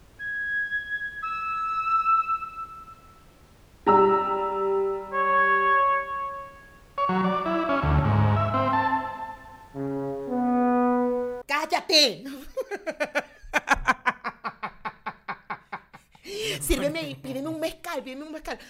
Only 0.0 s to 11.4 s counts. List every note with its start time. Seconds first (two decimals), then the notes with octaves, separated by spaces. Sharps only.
0.19 G#6
1.22 E6
3.87 G3 A#5 E6
5.13 C#5
6.98 C#5
7.09 F#3
7.24 D5
7.46 E4
7.69 C#4
7.82 D2
8.04 G#2
8.36 E5
8.54 C4
8.73 A5
9.75 C#3
10.28 B3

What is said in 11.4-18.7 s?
¡Cállate! Sírveme pídeme un mezcal, pídeme un mezcal.